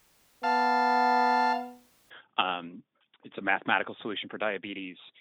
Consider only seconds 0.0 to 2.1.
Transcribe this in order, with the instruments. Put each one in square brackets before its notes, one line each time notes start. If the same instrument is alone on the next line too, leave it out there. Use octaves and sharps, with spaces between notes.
[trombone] B3 [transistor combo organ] F5 A5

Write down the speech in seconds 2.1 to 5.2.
Um, it's a mathematical solution for diabetes,